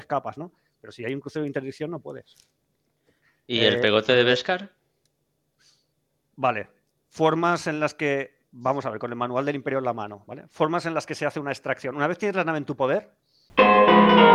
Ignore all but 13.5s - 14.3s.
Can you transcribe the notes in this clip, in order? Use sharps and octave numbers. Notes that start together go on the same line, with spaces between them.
G#3 C5
F3 B4
B4
G#3 A#4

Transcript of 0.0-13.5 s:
escapas, ¿no? Pero si hay un crucero de interdicción no puedes. ¿Y eh, el pegote de Beskar? Vale. Formas en las que, vamos a ver, con el manual del imperio en la mano, ¿vale? Formas en las que se hace una extracción. Una vez tienes la nave en tu poder,